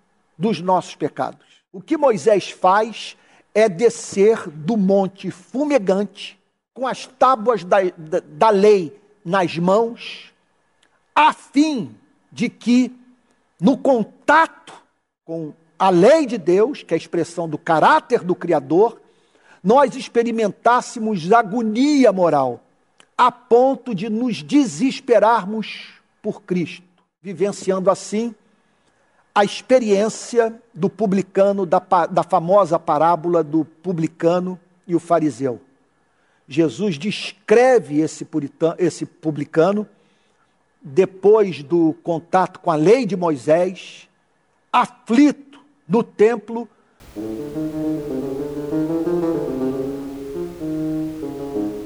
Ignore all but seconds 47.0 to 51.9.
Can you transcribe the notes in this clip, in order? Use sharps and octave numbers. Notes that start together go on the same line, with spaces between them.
G#2
A2
D3
D#3
D#3
D#3
D3
C3
C#3
D3
D3
D#3
E3
F3
E3
D3
C3
C3
C#3
F3
D#3
C#3
C#3
G#2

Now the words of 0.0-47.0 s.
dos nossos pecados. O que Moisés faz é descer do monte fumegante, com as tábuas da, da, da lei nas mãos, a fim de que, no contato com a lei de Deus, que é a expressão do caráter do Criador, nós experimentássemos agonia moral, a ponto de nos desesperarmos por Cristo, vivenciando assim a experiência do publicano, da, da famosa parábola do publicano e o fariseu. Jesus descreve esse, puritano, esse publicano depois do contato com a lei de Moisés, aflito no templo,